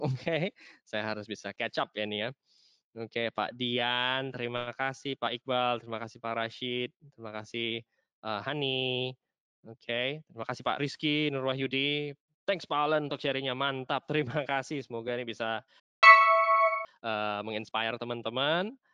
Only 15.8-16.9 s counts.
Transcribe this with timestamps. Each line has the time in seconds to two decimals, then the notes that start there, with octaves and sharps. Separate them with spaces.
16.03 E5 C#6 C#7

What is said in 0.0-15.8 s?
Oke, okay. saya harus bisa catch up ya nih ya. Oke, Pak Dian, terima kasih Pak Iqbal, terima kasih Pak Rashid, terima kasih uh, Hani, Oke, terima kasih Pak Rizky Nur Wahyudi. Thanks Pak Alan untuk sharingnya mantap. Terima kasih. Semoga ini bisa